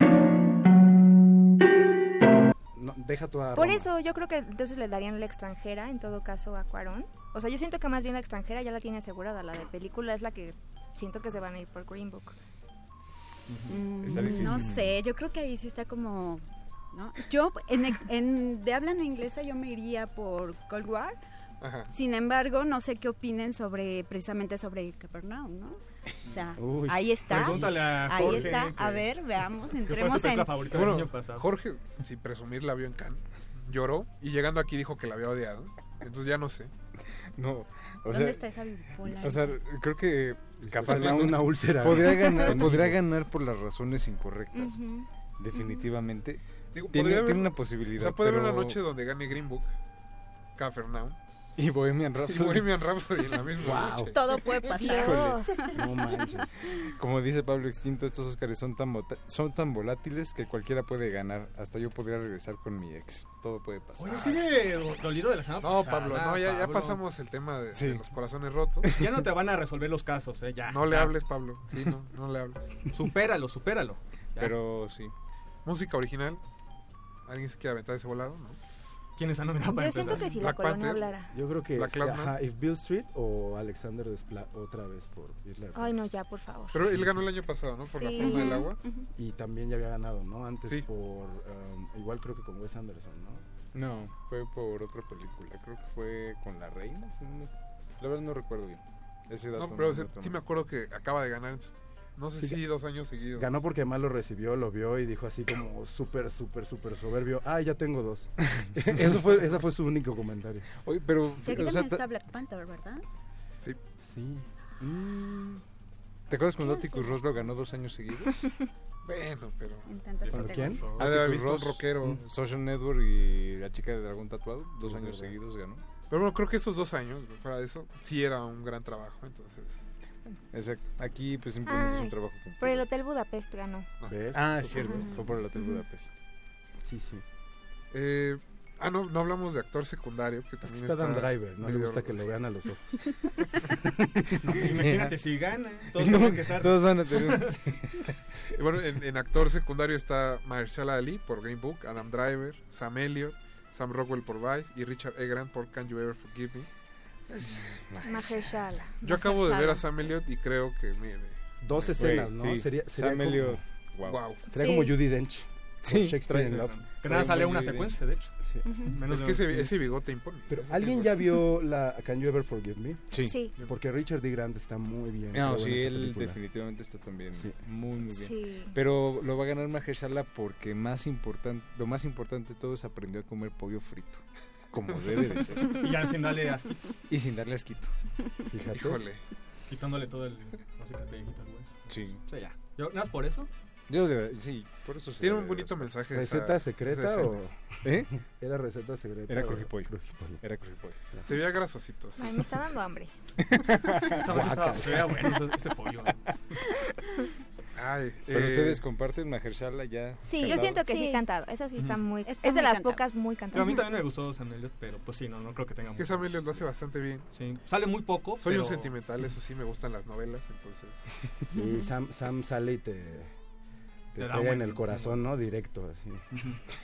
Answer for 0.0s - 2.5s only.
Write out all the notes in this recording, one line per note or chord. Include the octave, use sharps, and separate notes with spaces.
F3 A#3 D4 D#4 C#5
F#3
F#4 G4
A2 C3 A#4 C5 E5